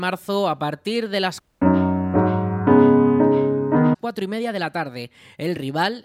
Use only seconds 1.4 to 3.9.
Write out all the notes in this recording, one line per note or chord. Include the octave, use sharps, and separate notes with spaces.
F#2 F#3 D#4
G#2 F#3 D#4
C#3 G#3 B3 D#4
C#3 G#3 D#4
D#3 B3 D#4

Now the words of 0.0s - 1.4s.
marzo a partir de las